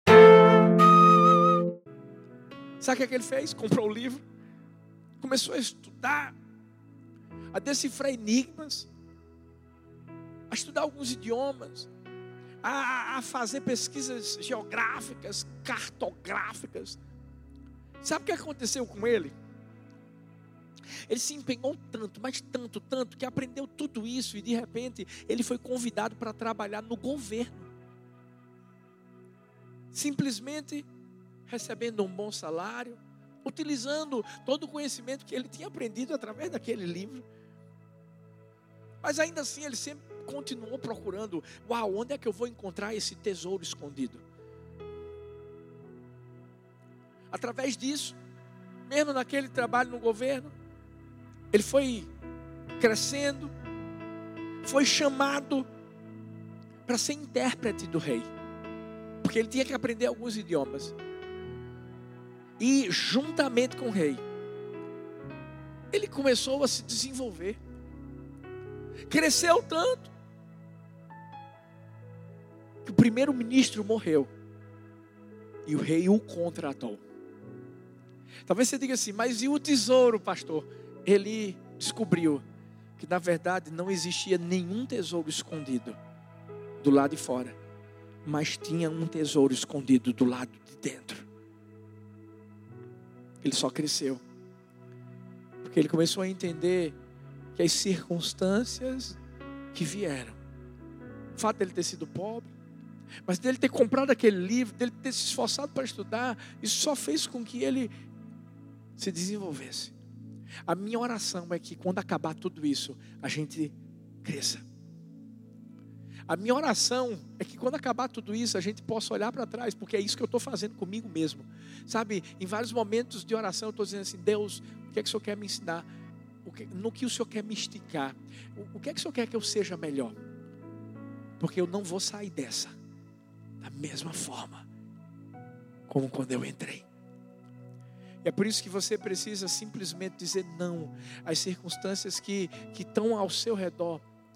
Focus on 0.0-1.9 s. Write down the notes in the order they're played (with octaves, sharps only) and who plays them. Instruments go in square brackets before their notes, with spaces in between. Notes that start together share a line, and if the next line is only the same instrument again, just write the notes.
[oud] F3 A3 A#3 [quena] A4
[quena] D#6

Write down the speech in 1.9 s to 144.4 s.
Sabe o que, é que ele fez? Comprou o livro, começou a estudar, a decifrar enigmas a estudar alguns idiomas, a, a fazer pesquisas geográficas, cartográficas. Sabe o que aconteceu com ele? Ele se empenhou tanto, mas tanto, tanto, que aprendeu tudo isso e de repente ele foi convidado para trabalhar no governo. Simplesmente recebendo um bom salário, utilizando todo o conhecimento que ele tinha aprendido através daquele livro. Mas ainda assim ele sempre continuou procurando: uau, onde é que eu vou encontrar esse tesouro escondido? Através disso, mesmo naquele trabalho no governo, ele foi crescendo, foi chamado para ser intérprete do rei, porque ele tinha que aprender alguns idiomas. E juntamente com o rei, ele começou a se desenvolver. Cresceu tanto primeiro-ministro morreu e o rei o contratou. Talvez você diga assim, mas e o tesouro, pastor? Ele descobriu que na verdade não existia nenhum tesouro escondido do lado de fora, mas tinha um tesouro escondido do lado de dentro. Ele só cresceu, porque ele começou a entender que as circunstâncias que vieram, o fato dele ter sido pobre, mas dele ter comprado aquele livro, dele ter se esforçado para estudar, isso só fez com que ele se desenvolvesse. A minha oração é que quando acabar tudo isso, a gente cresça. A minha oração é que quando acabar tudo isso, a gente possa olhar para trás, porque é isso que eu estou fazendo comigo mesmo. Sabe, em vários momentos de oração, eu estou dizendo assim: Deus, o que é que o Senhor quer me ensinar? no que o Senhor quer me esticar? O que é que o Senhor quer que eu seja melhor? Porque eu não vou sair dessa da mesma forma como quando eu entrei. É por isso que você precisa simplesmente dizer não às circunstâncias que, que estão ao seu redor